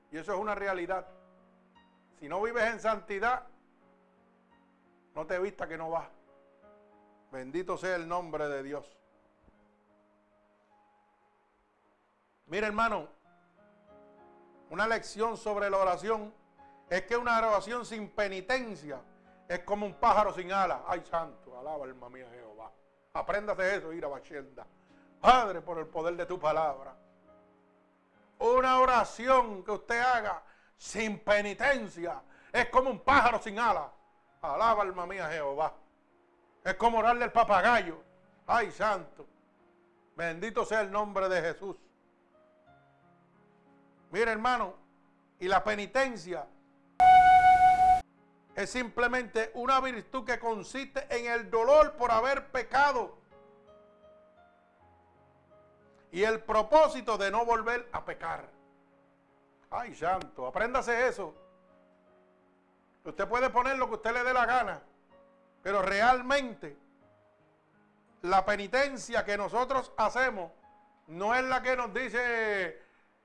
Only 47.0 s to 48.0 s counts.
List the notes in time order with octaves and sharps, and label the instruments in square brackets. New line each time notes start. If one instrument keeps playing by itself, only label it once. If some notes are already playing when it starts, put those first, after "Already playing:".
Already playing: [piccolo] F#5